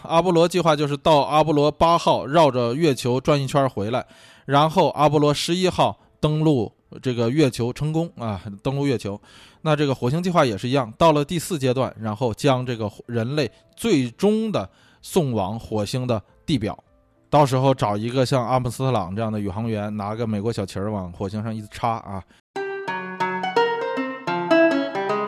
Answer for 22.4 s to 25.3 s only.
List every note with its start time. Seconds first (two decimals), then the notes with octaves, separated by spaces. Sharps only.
22.56 G4
22.88 F#3
23.20 F#3
23.43 F#5
23.56 A#4
23.81 C5
23.97 C4
24.27 F3
24.51 E4
24.71 C#4
24.95 G3
25.09 G#3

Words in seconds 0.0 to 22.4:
阿波罗计划就是到阿波罗八号绕着月球转一圈回来，然后阿波罗十一号登陆这个月球成功啊，登陆月球。那这个火星计划也是一样，到了第四阶段，然后将这个人类最终的送往火星的。地表，到时候找一个像阿姆斯特朗这样的宇航员，拿个美国小旗儿往火星上一插啊，